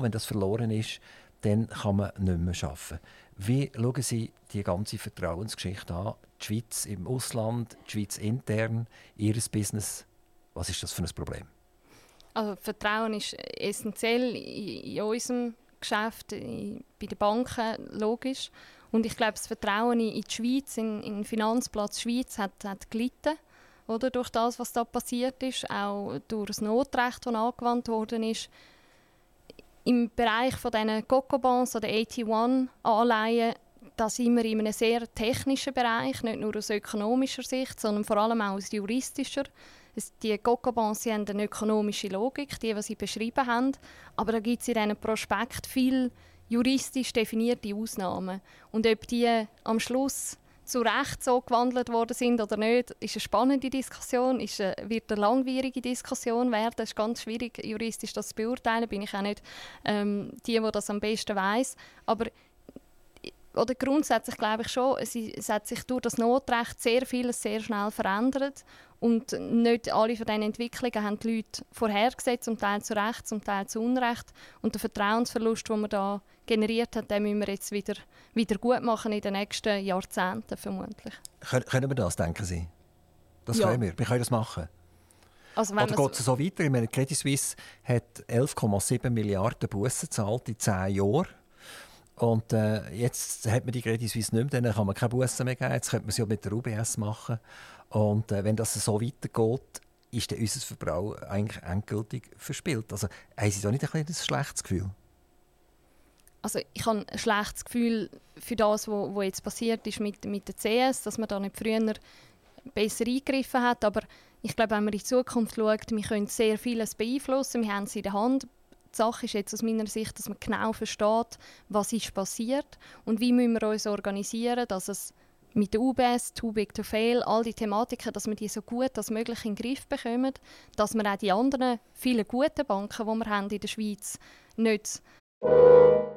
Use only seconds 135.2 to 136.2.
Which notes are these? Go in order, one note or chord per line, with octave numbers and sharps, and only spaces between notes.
D#2 G#3 A#4 B4